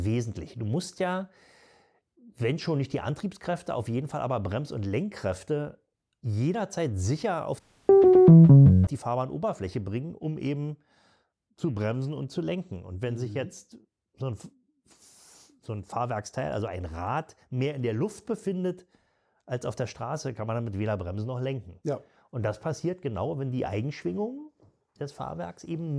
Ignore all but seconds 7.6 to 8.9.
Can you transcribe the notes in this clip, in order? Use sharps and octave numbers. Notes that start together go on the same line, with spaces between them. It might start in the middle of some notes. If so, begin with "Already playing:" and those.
G4
F#4
F#4
E3
C#3
F#2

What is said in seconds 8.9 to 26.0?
die Fahrbahnoberfläche bringen, um eben zu bremsen und zu lenken. Und wenn sich jetzt so ein, so ein Fahrwerksteil, also ein Rad, mehr in der Luft befindet als auf der Straße, kann man damit weder bremsen noch lenken. Ja. Und das passiert genau, wenn die Eigenschwingungen des Fahrwerks eben